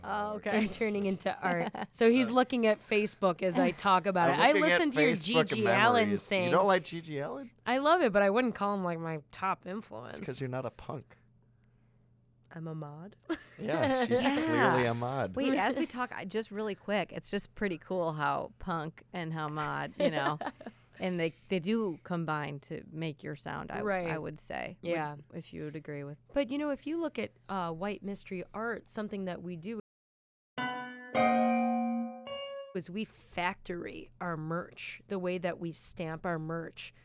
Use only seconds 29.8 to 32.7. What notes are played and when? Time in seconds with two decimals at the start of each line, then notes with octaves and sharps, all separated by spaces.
30.58 B3
31.15 A#3 C5 D#5 F#5 G5
32.27 C#5